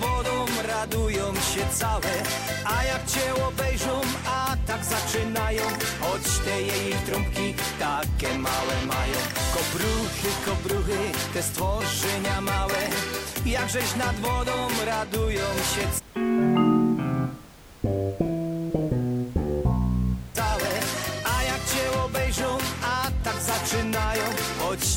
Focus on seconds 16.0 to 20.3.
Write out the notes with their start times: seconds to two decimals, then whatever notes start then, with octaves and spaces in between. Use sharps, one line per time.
16.16 A#3 F#4 G#4
16.38 D3 F#3
16.54 D3 A3 D#4
16.99 E2 C3
17.84 G2
18.20 E3
18.74 D#3
18.91 B2
19.36 D2
19.65 B1